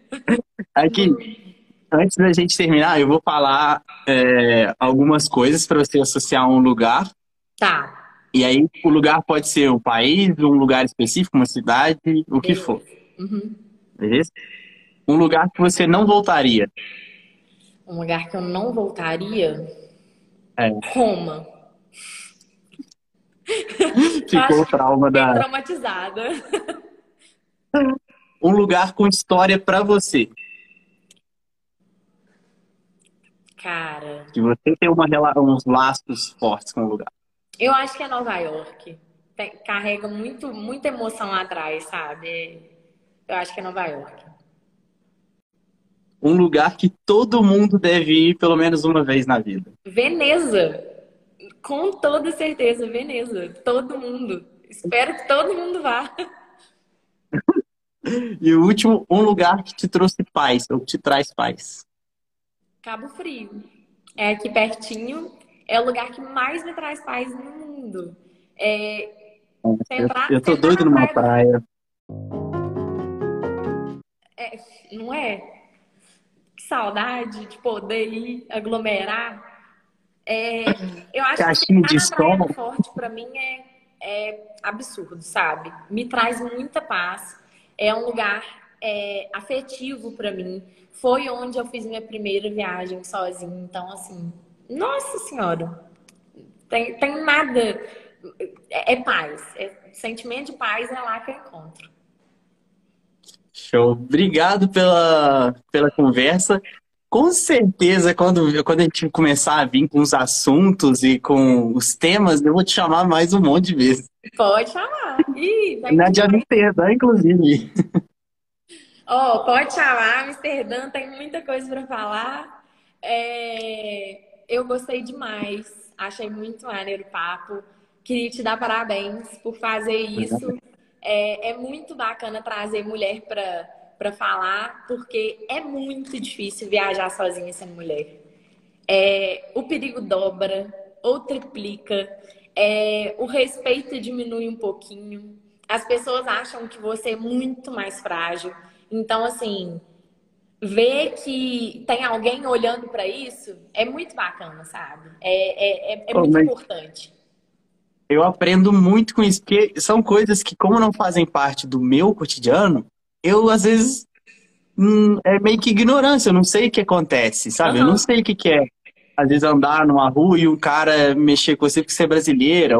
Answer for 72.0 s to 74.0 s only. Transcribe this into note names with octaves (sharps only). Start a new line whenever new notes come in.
G#1
F#2 D#3 G#3
G#1 F4
F#4
F#2 D#3 G#3
F#4
F2 F#4
C#3 F3 G#3 G#4
F2 A#4
F#4
C#3 F3 G#3 G#4